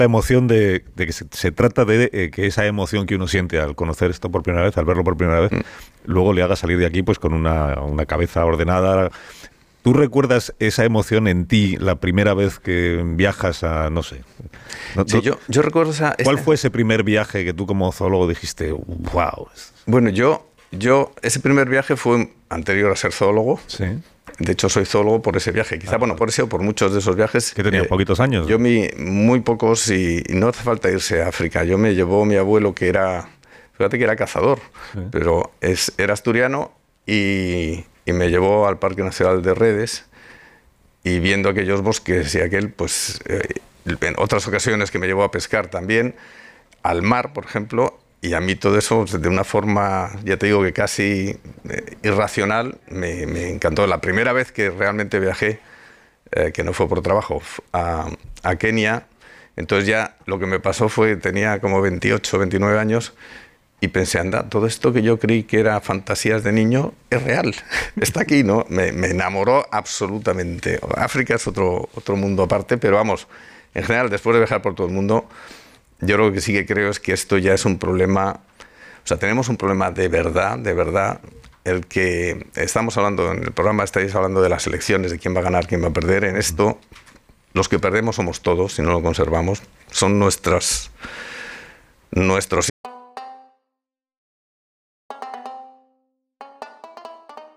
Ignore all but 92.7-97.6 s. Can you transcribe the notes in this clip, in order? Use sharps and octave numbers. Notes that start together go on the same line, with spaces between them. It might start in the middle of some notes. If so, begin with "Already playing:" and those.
B3
C4
C#4
C4
B3
C4
C#4
D4
E4
F4
E4
D4
D#4